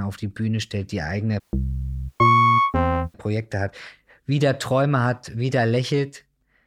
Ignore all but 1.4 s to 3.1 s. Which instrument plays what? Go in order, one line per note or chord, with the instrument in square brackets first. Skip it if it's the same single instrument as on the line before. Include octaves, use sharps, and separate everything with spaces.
[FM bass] C2
[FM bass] A#2 [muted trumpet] C#6
[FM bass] E2 [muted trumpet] C4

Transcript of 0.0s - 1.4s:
auf die Bühne stellt, die eigene